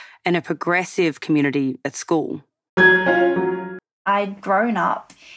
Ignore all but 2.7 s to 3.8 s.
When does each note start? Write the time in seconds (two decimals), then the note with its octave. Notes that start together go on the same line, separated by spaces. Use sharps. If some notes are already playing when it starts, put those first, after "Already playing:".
2.77 F#3 G#6
3.06 C#4 F4
3.36 F#3